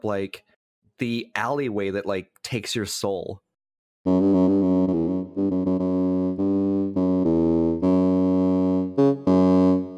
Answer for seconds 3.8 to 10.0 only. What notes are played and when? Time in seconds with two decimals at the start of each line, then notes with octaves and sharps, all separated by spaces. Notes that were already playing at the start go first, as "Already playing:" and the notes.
4.06 F#2
4.20 G2
4.34 F#2
4.48 G2
4.62 F#2
4.88 F#2
4.93 E2
5.07 F#2
5.37 G2
5.51 F#2
5.66 F#2
5.79 F#2
6.38 G2
6.96 F#2
7.25 E2
7.83 F#2
8.98 C#3
9.27 F#2